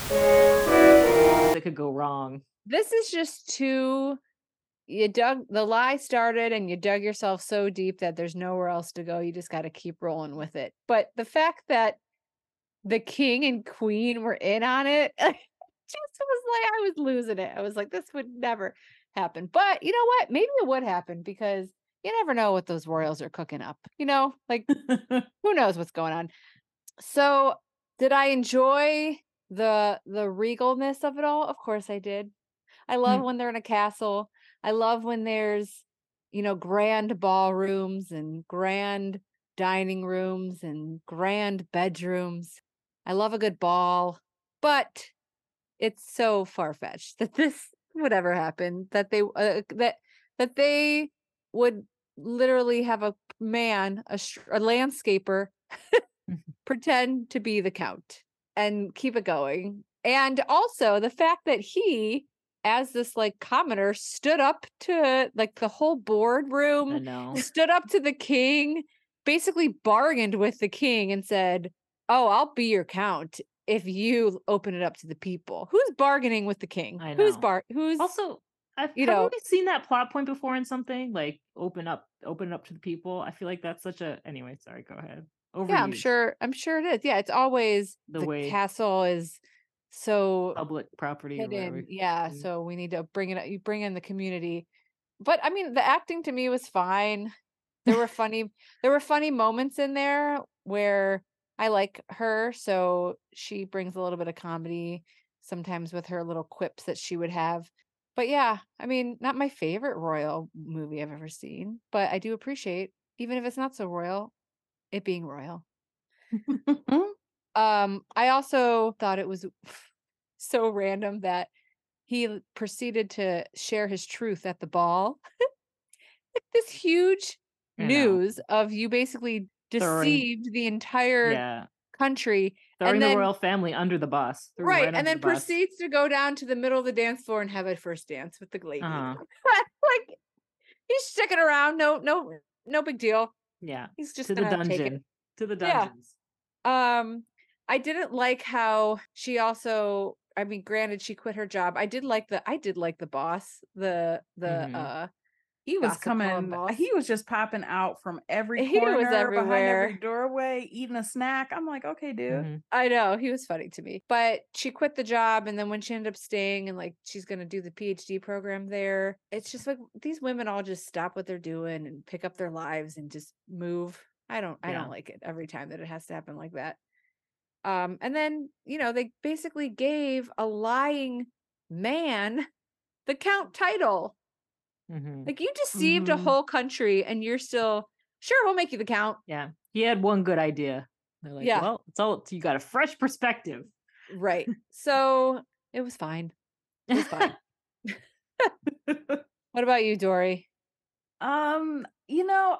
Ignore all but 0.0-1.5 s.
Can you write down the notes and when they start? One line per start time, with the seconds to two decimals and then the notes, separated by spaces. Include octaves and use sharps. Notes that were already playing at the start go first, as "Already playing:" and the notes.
0.10 G#3 C#5
0.66 C#4 E4 F#4 B4 D5
1.02 C3 D#3 E3 D#4 F4 A#4